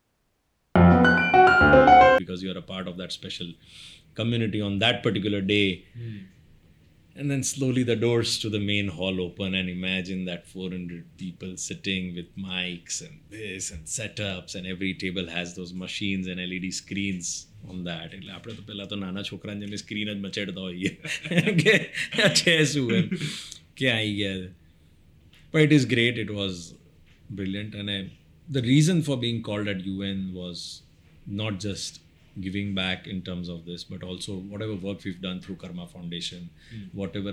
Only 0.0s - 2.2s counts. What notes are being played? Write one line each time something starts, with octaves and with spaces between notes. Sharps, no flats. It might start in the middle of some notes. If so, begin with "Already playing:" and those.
F2
B3
F#6
D7
F#4
F6
D2
C4
F#5
C5